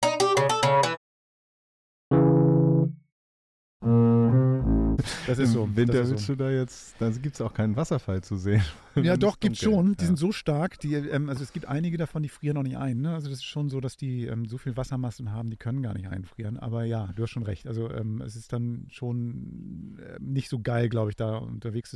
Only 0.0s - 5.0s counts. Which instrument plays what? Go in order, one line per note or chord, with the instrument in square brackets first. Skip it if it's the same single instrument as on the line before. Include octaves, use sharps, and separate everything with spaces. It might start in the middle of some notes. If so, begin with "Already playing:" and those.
[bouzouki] D#4
G4
C#3
A4
C#3
E3
[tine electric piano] C#3 E3
[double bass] A#2
C3
A1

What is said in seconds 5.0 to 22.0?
das ist so. Im Winter willst so. du da jetzt, da gibt es auch keinen Wasserfall zu sehen. Ja, doch, gibt schon. Die ja. sind so stark. Die, ähm, also es gibt einige davon, die frieren noch nicht ein. Ne? Also das ist schon so, dass die ähm, so viel Wassermassen haben, die können gar nicht einfrieren. Aber ja, du hast schon recht. Also ähm, es ist dann schon äh, nicht so geil, glaube ich, da unterwegs zu